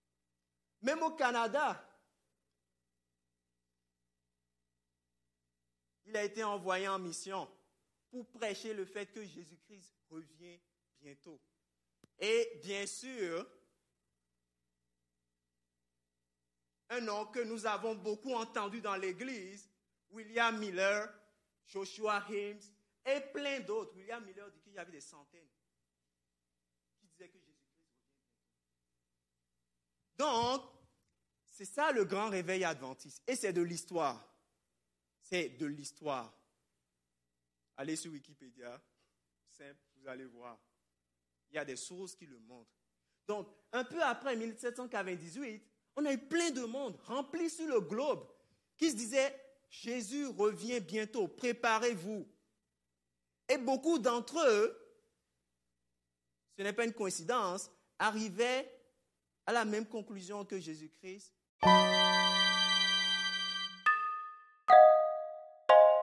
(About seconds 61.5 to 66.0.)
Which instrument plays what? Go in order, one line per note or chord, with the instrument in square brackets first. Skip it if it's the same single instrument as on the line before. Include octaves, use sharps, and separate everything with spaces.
[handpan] F#3 D#5 F#5 [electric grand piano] A5 B5 [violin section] D6 G6 B6
[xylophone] D#6 A6 E7
D#5 F5 F#5 D#6
C5 D#5 F5 G#5 C6